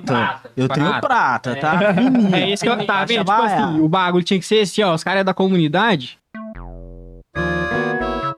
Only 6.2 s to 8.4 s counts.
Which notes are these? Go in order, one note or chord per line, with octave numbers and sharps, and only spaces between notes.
A3
F1
D#2 D#3 F3 F4 D5 D#6 G#6
D#3 A#3 B3 F#4
G#1 E4 C#5 E5
C#3 E6